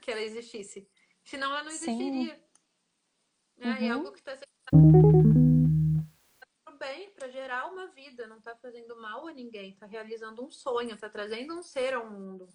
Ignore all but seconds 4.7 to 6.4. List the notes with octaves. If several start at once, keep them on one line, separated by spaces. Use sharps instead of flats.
D#2 D#3 C#4
D#4
F#4
G#4
F#4
A3
B3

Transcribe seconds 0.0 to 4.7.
Que ela existisse. Senão ela não existiria. Sim. É, uhum. é algo que está sendo